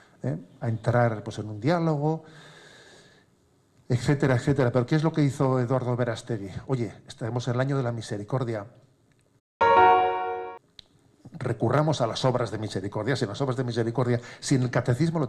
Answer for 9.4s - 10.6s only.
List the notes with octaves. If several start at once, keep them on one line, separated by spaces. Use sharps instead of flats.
A#4 C#5
F#4 A#4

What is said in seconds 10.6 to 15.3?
recurramos a las obras de misericordia, sin las obras de misericordia, sin el catecismo lo